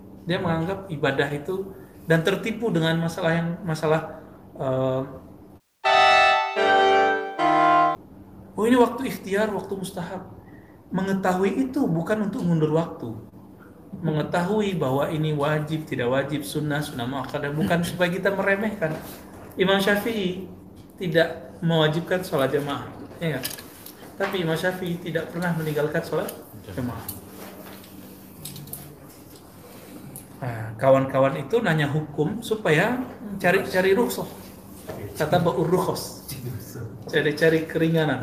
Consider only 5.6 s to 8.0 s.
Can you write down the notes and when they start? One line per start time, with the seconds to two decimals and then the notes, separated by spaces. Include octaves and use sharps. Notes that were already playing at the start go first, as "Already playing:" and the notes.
5.84 G4 D#5 E5 F#5 A5
6.56 G2 G3 A3 G4 G5
7.39 D#3 E4 F4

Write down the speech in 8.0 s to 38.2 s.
oh ini waktu ikhtiar, waktu mustahab. Mengetahui itu bukan untuk mundur waktu. Mengetahui bahwa ini wajib, tidak wajib, sunnah, sunnah muakkadah bukan supaya kita meremehkan. Imam Syafi'i tidak mewajibkan sholat jamaah, ya? Tapi Imam Syafi'i tidak pernah meninggalkan sholat jamaah. Nah, kawan-kawan itu nanya hukum supaya cari cari rukhsah. Kata ba'ur rukhos. Cari-cari keringanan.